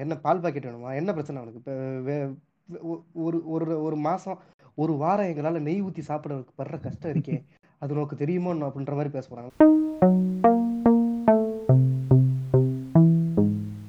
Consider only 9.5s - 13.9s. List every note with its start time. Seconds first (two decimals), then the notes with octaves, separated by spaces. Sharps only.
9.60 D#4
10.02 F#3
10.44 A#3
10.86 A#3
11.28 A3
11.69 C3
12.11 C3
12.54 C3
12.95 E3
13.37 G#2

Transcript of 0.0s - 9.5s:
என்ன பால் பாக்கெட் வேணுமா? என்ன பிரச்சனை அவனுக்கு? இப்போ ஒரு ஒரு ஒரு மாசம் ஒரு வாரம் எங்களால நெய் ஊத்தி சாப்பிட படுற கஷ்டம் இருக்கே. அது உனக்கு தெரியுமோ அப்படின்ற மாதிரி பேச போறான்.